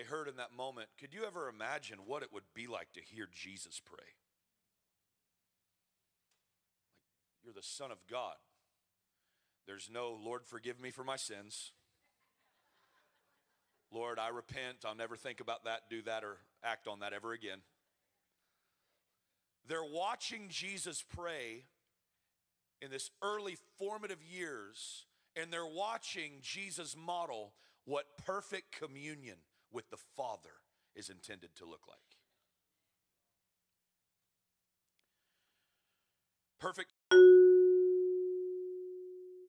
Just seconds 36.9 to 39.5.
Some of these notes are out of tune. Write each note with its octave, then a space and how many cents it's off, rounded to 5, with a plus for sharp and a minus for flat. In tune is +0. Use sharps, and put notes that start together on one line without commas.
F#4 -20